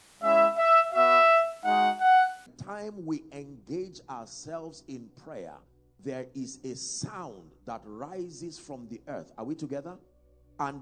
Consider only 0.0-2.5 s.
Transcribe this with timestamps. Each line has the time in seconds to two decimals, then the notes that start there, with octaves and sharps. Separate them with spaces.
0.22 G#3 C#4 E4 E5
0.57 E5
0.93 B3 F#4 E5
1.64 G#3 D#4 F#4 F#5
2.00 F#5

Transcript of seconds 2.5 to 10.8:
time we engage ourselves in prayer, there is a sound that rises from the earth. Are we together? And